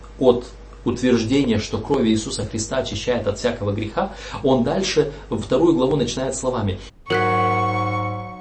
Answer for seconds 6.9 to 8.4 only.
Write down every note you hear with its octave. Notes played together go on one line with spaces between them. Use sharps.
G#2 F#3 A#4 C#6 F#6 B6